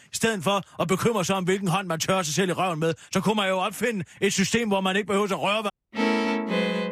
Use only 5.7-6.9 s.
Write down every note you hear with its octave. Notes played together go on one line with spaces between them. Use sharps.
A3 B3 C#4 E4 A4 A#4
F#3 G#3 B4 C5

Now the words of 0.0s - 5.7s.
I stedet for at bekymre sig om, hvilken hånd man tørrer sig selv i røven med, så kunne man jo opfinde et system, hvor man ikke behøver at røre ved